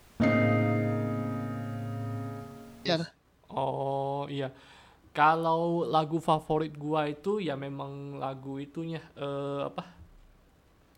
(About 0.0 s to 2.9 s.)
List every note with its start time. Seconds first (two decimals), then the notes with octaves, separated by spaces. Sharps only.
0.20 A2 C#3 A#3 C4 D#4 C7